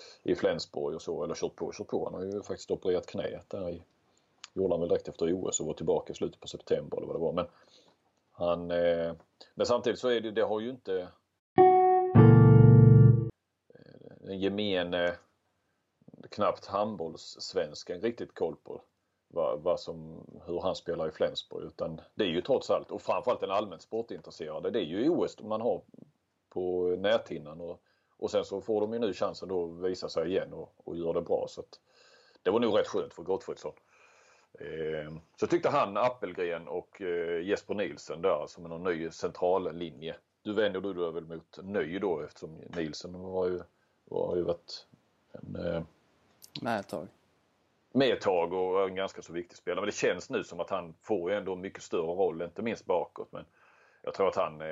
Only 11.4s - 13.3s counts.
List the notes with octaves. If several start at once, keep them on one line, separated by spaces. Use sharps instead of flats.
F#4
C#2 A#2 E3 A#3 A4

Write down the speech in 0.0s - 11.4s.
i Flensburg och så, eller kört på kört på. Han har ju faktiskt opererat knäet där i, gjorde han väl direkt efter OS och var tillbaka i slutet på september eller vad det var. Men, han, eh, men samtidigt så är det, det har ju inte